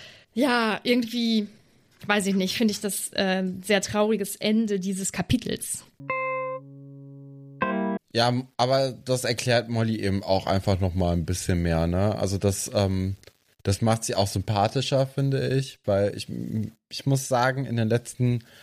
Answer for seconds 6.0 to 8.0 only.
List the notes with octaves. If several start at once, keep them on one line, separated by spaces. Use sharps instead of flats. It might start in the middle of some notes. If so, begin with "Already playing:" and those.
Already playing: C#3
C5
G3 A#3 E4 C5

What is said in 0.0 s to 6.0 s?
ja, irgendwie, weiß ich nicht, finde ich das äh, sehr trauriges Ende dieses Kapitels.